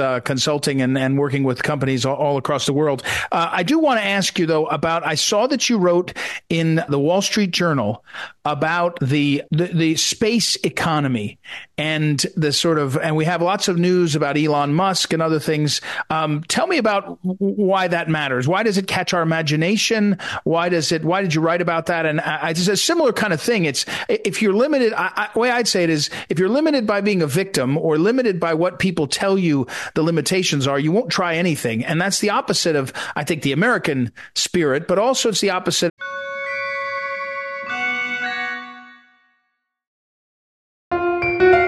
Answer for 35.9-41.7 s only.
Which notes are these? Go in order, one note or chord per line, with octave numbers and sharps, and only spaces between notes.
C#5 F#6
F#6 B6 D7
B3 F#5 C#6 D6 F#6
F#6 G#6 A#6
F4
D7
F#4
F5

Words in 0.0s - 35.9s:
uh, consulting and, and working with companies all, all across the world. Uh, I do want to ask you though about I saw that you wrote in the Wall Street Journal about the, the, the space economy and the sort of and we have lots of news about Elon Musk and other things. Um, tell me about why that matters. Why does it catch our imagination? Why does it? Why did you write about that? And I, it's a similar kind of thing. It's if you're limited. I, I, way I'd say it is if you're limited by being a victim or limited by what people tell you the limitations are, you won't try anything. And that's the opposite of, I think, the American spirit, but also it's the opposite